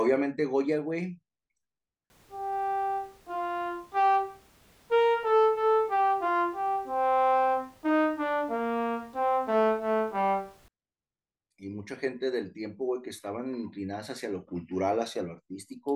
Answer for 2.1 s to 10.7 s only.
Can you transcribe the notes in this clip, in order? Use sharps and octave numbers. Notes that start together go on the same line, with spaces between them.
G4
F4
G4
A#4
A4
A4
G4
F4
G4
C4
D#4
D4
A#3
C4
A3
A3
G3